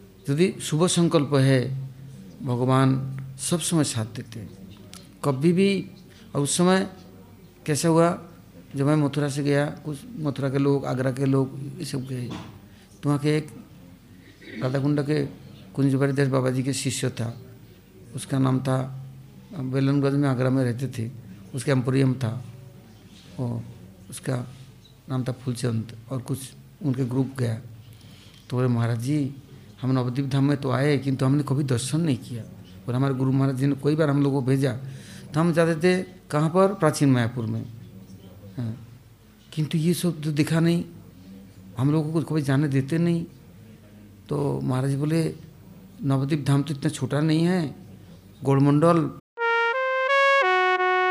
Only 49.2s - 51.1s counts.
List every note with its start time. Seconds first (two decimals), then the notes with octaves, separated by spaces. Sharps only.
49.40 A#4
49.74 C5
50.09 C#5
50.43 F#4
50.78 F#4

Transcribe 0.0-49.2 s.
यदि शुभ संकल्प है, भगवान सब समय साथ देते हैं। कभी भी, और उस समय कैसा हुआ, जब मैं मथुरा से गया, कुछ मथुरा के लोग, आगरा के लोग, ये सब गए। तो वहाँ के एक राधाकुंड के कुंजबारी दास बाबा जी के शिष्य था। उसका नाम था, बेलनगंज में आगरा में रहते थे। उसका एम्पोरियम था। और उसका नाम था फूलचंद और कुछ उनके ग्रुप गया। तो बोले महाराज जी हम नवद्वीप धाम में तो आए, किंतु हमने कभी दर्शन नहीं किया। और हमारे गुरु महाराज जी ने कई बार हम लोगों को भेजा तो हम जाते थे कहाँ पर? प्राचीन मायापुर में। हाँ। किंतु ये सब तो दिखा नहीं। हम लोगों को कभी जाने देते नहीं। तो महाराज बोले नवद्वीप धाम तो इतना छोटा नहीं है, गोलमंडल